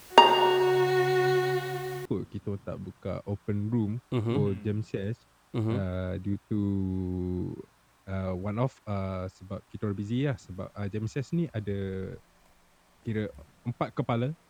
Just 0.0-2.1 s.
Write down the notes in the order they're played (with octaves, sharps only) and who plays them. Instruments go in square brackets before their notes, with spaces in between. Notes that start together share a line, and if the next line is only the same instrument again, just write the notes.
[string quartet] C#3 F#4 [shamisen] A#5